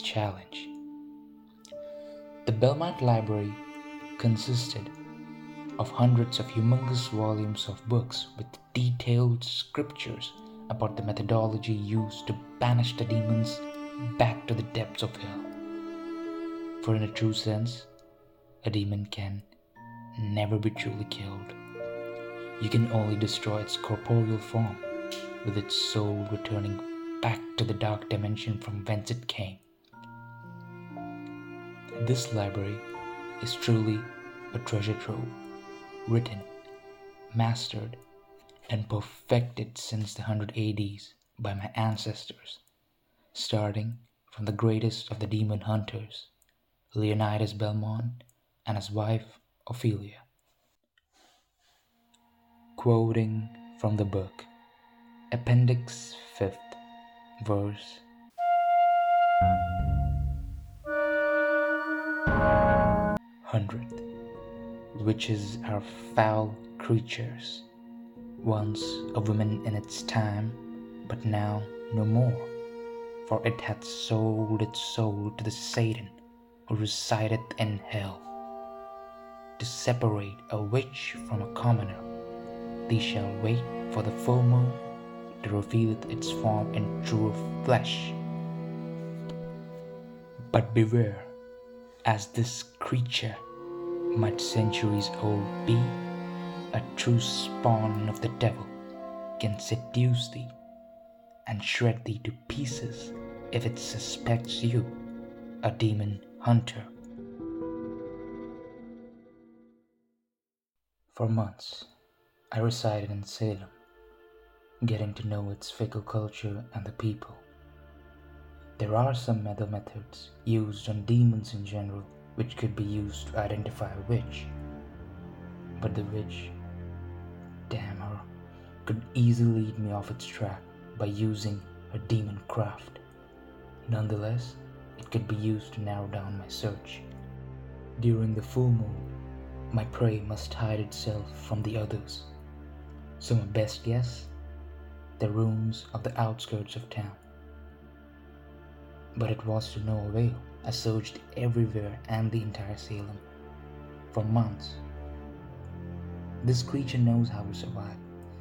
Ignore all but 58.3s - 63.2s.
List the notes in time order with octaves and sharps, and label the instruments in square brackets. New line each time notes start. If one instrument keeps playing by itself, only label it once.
[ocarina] F5
[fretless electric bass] F#2 F#3
G1 C#2
[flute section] D#4 F#6 [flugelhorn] D5
[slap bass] D1 A#1 F2 [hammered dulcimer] G#3 [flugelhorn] C#5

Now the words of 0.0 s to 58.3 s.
challenge. The Belmont Library consisted of hundreds of humongous volumes of books with detailed scriptures about the methodology used to banish the demons back to the depths of hell. For, in a true sense, a demon can never be truly killed. You can only destroy its corporeal form, with its soul returning back to the dark dimension from whence it came. This library is truly a treasure trove, written, mastered, and perfected since the 100 ADs by my ancestors, starting from the greatest of the demon hunters, Leonidas Belmont, and his wife Ophelia. Quoting from the book, Appendix 5th, verse